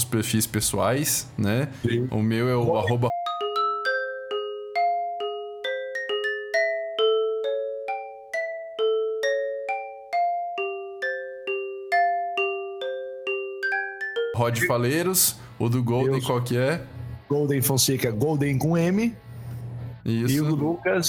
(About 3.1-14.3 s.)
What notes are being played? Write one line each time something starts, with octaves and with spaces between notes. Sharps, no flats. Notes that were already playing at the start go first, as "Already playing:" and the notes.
Already playing: F5
D#6
G#4
E6
C5 G6
G#4
F5
G#4
C5 B6
A#6
G#4
A6
E5 A#6
A4
C#5
G5
E5 B6
A4
C#5 A#6
G5
F5
G4
C5 A6
G4
F5 A6
G4
C5
G4
G6
G5 G#6
A6
A#4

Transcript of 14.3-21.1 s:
Rod Faleiros, o do Golden qual que é? Golden Fonseca, Golden com M. Isso. E o Lucas,